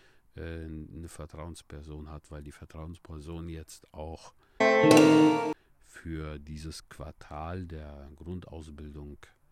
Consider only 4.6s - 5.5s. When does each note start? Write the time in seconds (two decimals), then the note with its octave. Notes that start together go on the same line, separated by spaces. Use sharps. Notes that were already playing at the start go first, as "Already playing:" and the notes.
Already playing: A3 C4
4.83 D#3
4.91 A3
4.97 A#3